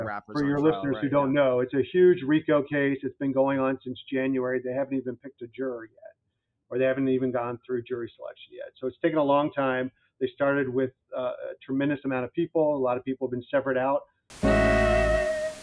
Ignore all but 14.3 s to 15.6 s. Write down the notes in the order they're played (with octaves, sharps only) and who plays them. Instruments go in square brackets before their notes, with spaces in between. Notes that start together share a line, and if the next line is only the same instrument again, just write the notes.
[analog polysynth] A1 [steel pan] G#3 C#4 [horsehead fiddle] F#4 E5 [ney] D#5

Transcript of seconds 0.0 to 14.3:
of the rappers. For your trial, listeners who don't yeah. know, it's a huge RICO case. It's been going on since January. They haven't even picked a juror yet, or they haven't even gone through jury selection yet. So it's taken a long time. They started with uh, a tremendous amount of people. A lot of people have been severed out,